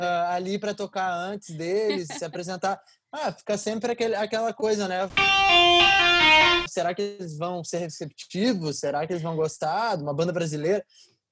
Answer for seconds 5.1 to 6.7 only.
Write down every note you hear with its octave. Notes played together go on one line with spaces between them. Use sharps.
G4
F4
G4
F4
D#4
F4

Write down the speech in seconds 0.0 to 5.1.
uh, ali para tocar antes deles, se apresentar. Ah, fica sempre aquele, aquela coisa, né?